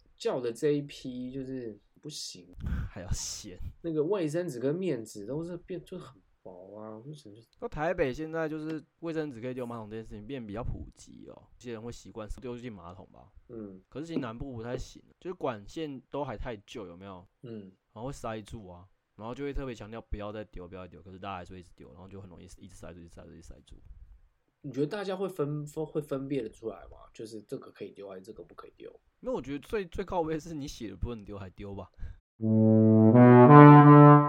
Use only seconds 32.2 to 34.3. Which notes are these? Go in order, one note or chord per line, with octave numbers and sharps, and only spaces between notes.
A2
B2
D3
D3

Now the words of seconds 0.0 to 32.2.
叫的这一批就是不行，还要咸。那个卫生纸跟面纸都是变就很薄啊，为什么就那台北现在就是卫生纸可以丢马桶这件事情变比较普及哦，有些人会习惯丢进马桶吧。嗯可是其实南部不太行，就是管线都还太旧，有没有？嗯然后会塞住啊，然后就会特别强调不要再丢，不要再丢。可是大家还是会一直丢，然后就很容易一直塞住，一直塞住，一直塞住。你觉得大家会分分会分辨得出来吗？就是这个可以丢还是这个不可以丢？因为我觉得最最靠背是你写的不能丢还丢吧，